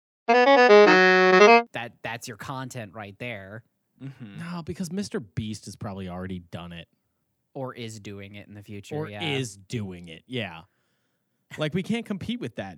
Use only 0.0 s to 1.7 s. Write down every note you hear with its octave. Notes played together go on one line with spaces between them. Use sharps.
A#3
B3
C#4
B3
G#3
D#3 F#3
F#3
G#3
A#3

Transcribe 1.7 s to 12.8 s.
that that's your content right there. Mm-hmm. No, because Mr. Beast has probably already done it Or is doing it in the future. or yeah. is doing it. Yeah. Like we can't compete with that.